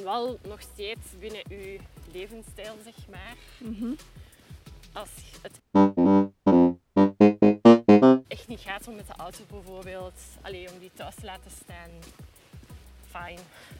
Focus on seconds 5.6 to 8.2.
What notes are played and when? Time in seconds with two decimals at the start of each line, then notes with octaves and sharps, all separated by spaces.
5.75 G2
5.97 F2
6.06 G2
6.47 G2
6.52 F2
6.97 G2
7.20 G#2
7.42 G#2
7.65 A#2
7.88 G#2
8.02 C3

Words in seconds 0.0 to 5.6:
wel nog steeds binnen je levensstijl, zeg maar. Mhm. Als het